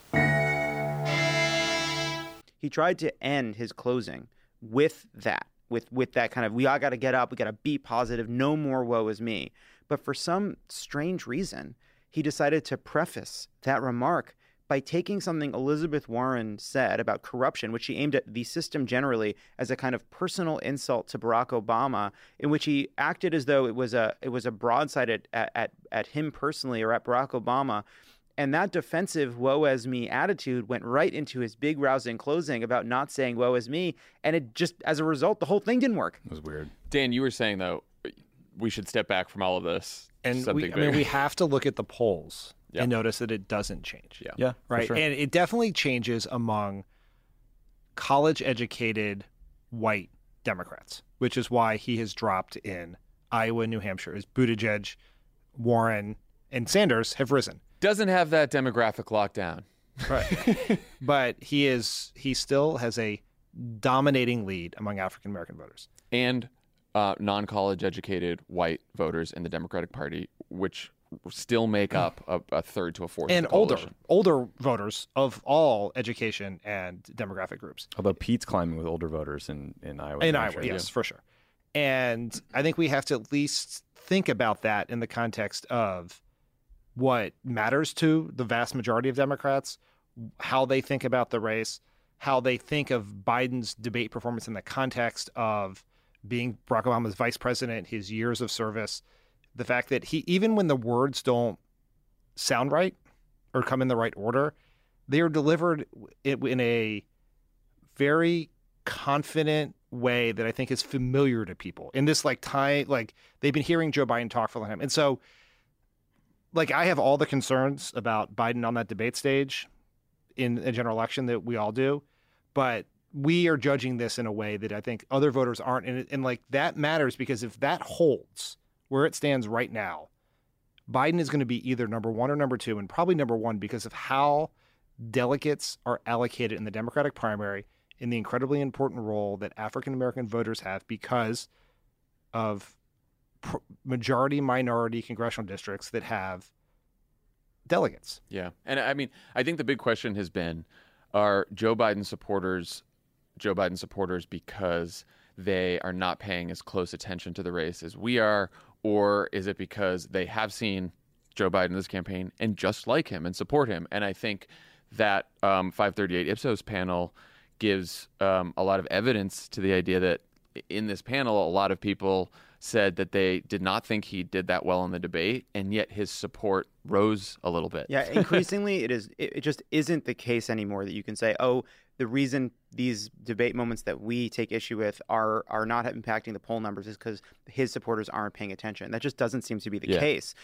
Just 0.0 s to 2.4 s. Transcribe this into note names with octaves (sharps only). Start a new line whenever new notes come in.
D2 F#5 A#6
E3 E4 F5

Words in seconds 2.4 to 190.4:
He tried to end his closing with that with with that kind of we all got to get up we got to be positive no more woe is me. But for some strange reason he decided to preface that remark by taking something Elizabeth Warren said about corruption, which she aimed at the system generally as a kind of personal insult to Barack Obama, in which he acted as though it was a it was a broadside at at, at him personally or at Barack Obama. And that defensive woe as me attitude went right into his big rousing closing about not saying woe as me. And it just as a result, the whole thing didn't work. It was weird. Dan, you were saying though, we should step back from all of this. And something we, I mean, we have to look at the polls Yeah. and notice that it doesn't change. Yeah. Yeah, Right. sure. And it definitely changes among college educated white Democrats, which is why he has dropped in Iowa New Hampshire as Buttigieg, Warren, and Sanders have risen. doesn't have that demographic lockdown. Right. but he is he still has a dominating lead among African American voters. and uh, non-college educated white voters in the Democratic Party, which still make up a, a third to a fourth. of And older older voters of all education and demographic groups. Although Pete's climbing with older voters in in Iowa. in Iowa, Hampshire. yes, for sure. And I think we have to at least think about that in the context of what matters to the vast majority of Democrats, how they think about the race, how they think of Biden's debate performance in the context of being Barack Obama's vice president, his years of service, the fact that he, even when the words don't sound right or come in the right order, they are delivered in a very confident way that I think is familiar to people in this like time like they've been hearing Joe Biden talk for a long time. And so like I have all the concerns about Biden on that debate stage in a general election that we all do, but we are judging this in a way that I think other voters aren't and, and like that matters because if that holds where it stands right now, Biden is going to be either number 1 or number 2 and probably number 1 because of how delegates are allocated in the Democratic primary in the incredibly important role that African American voters have because of majority minority congressional districts that have delegates. Yeah. And I mean, I think the big question has been are Joe Biden supporters Joe Biden supporters because they are not paying as close attention to the race as we are, or is it because they have seen Joe Biden in this campaign and just like him and support him? And I think that um, 538 Ipsos panel gives um, a lot of evidence to the idea that in this panel, a lot of people said that they did not think he did that well in the debate, and yet his support rose a little bit. Yeah, increasingly, it is. It, just isn't the case anymore that you can say, "Oh, the reason these debate moments that we take issue with are are not impacting the poll numbers is because his supporters aren't paying attention." That just doesn't seem to be the Yeah. case.